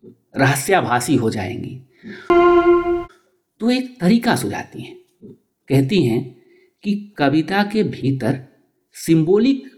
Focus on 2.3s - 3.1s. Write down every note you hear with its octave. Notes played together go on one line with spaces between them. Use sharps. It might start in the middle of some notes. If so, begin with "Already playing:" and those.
Already playing: F4